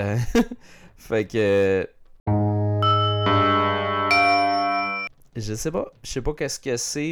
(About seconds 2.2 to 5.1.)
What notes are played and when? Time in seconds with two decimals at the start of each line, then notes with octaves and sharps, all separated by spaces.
2.27 G#2 G#3
2.82 E6
3.26 G2
4.11 F5 D7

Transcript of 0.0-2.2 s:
fait que